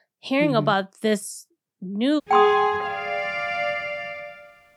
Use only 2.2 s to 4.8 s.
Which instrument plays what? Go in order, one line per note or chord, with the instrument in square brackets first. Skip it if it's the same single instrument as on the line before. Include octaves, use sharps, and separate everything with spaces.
[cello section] G#4 [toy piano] G5 C6 D#6
[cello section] D5 F5